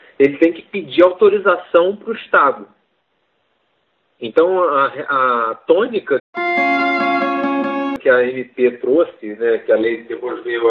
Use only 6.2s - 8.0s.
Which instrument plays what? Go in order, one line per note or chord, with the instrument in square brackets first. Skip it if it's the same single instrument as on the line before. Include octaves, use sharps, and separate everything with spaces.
[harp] F4 [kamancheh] F5
[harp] C#4
F4
C#4
[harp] C#4 [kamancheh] C#5
[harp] C#4
[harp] C#4 [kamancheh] C#5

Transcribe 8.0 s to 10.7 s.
que a MP trouxe, né, que a lei depois veio